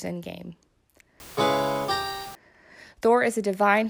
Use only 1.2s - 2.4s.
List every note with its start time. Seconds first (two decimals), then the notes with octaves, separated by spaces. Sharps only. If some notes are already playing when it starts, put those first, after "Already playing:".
1.37 C#3 G#3 E4 B4 F5
1.88 G4 G5 A#5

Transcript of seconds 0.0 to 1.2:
Endgame.